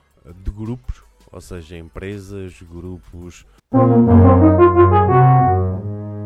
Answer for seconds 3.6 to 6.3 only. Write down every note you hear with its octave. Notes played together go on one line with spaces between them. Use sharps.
A#2 C4
A#3
F#2 A#3
C4
D#4
F4
F#2 F4
G#4
C3 F#4
F#2
G#2